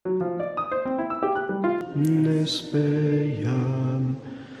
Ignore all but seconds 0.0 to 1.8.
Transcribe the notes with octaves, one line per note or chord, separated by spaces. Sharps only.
F#3
F3
D5
D#6
C5
C4
E4
E6
G4
F#6
G3
F4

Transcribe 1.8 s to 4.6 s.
nespējam